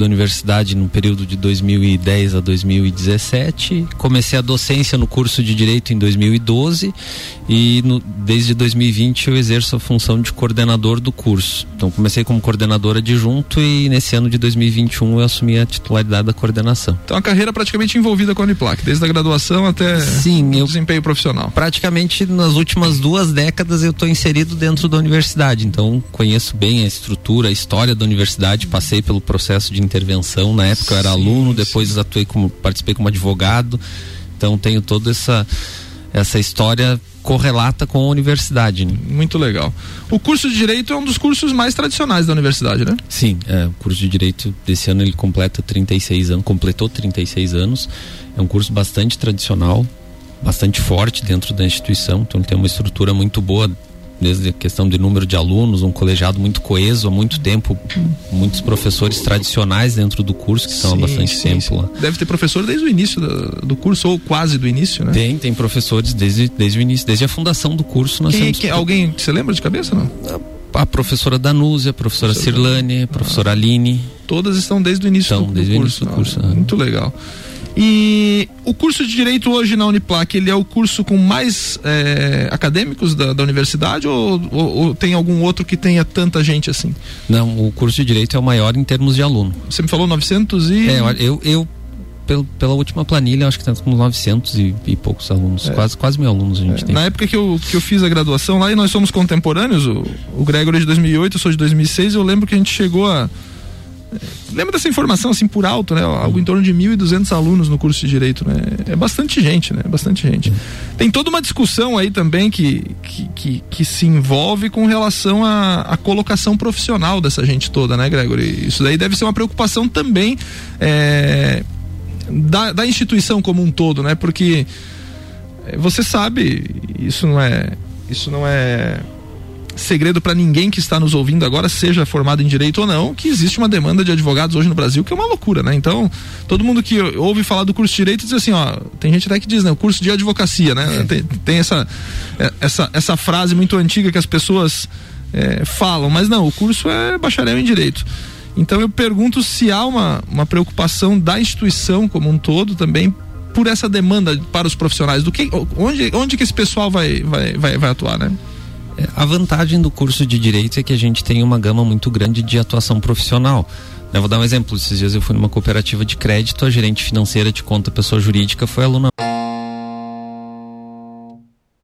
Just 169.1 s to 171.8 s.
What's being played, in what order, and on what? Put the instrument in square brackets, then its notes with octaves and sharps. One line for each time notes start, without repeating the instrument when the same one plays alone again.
[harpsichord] A#2 F4